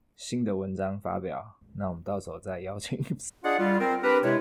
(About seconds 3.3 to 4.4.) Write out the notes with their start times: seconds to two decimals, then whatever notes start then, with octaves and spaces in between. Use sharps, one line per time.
3.44 D4 F4 G#4 D5 D#5 F#5
3.59 G3 F4
3.80 C4 A#4
4.03 C4 D4 G4 A#4 B4
4.24 C3 G#3 E4 C#5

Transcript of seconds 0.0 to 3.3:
新的文章发表。那我们到时候再邀请。